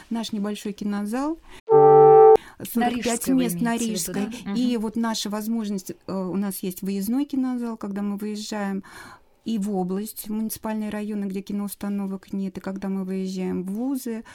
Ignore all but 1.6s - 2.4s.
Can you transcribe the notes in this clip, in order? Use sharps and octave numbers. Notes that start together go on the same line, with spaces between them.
D3 G4 A4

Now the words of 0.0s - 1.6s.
наш небольшой кинозал,